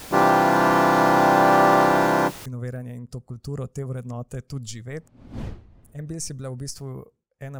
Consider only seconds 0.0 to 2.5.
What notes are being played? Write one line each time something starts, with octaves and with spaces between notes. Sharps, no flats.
C3 E3 G3 D4 F4 G4